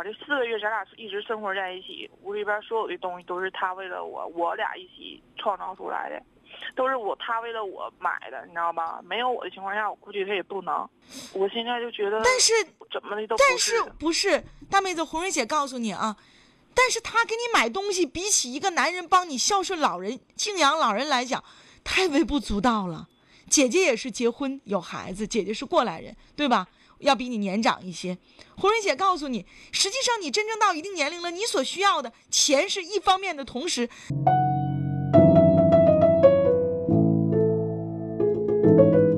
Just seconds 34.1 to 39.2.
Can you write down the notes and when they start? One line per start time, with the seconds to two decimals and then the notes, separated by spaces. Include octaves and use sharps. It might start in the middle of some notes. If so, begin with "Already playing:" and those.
Already playing: F#1 F#2 D#3
34.27 F#5
35.13 G#1 F#2 E3 E5
35.35 E5
35.57 E5
35.72 E5
35.87 D#5
36.01 E5
36.23 C#5
36.45 B4
36.88 A1 A2 E3
37.32 A4
38.20 G#4
38.34 G#4
38.48 G#4
38.63 A1 G#2 E3 A4
38.78 C#5
38.93 B4